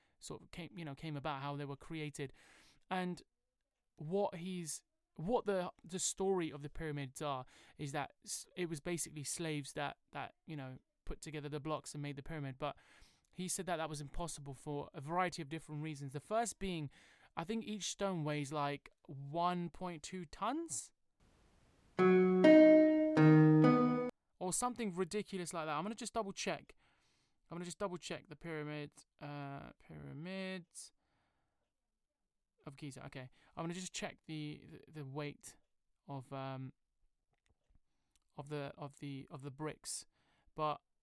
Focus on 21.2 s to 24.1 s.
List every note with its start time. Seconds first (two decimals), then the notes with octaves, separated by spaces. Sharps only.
21.99 F#3
22.44 D#4
23.17 D#3
23.64 B3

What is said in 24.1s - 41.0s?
or something ridiculous like that. I'm gonna just double check. I'm gonna just double check the pyramid. Uh, pyramids of Giza. Okay, I'm gonna just check the the, the weight of um of the of the of the bricks, but